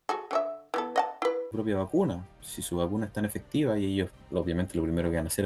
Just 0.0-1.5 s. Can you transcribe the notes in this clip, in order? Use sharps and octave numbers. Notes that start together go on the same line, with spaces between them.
F#4 G#4 A4
D3 C#4 E5
E3 B3 A4
D#5 F#5 A5
E4 B4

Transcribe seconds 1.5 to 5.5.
propia vacuna. Si su vacuna es tan efectiva y ellos, obviamente, lo primero que van a hacer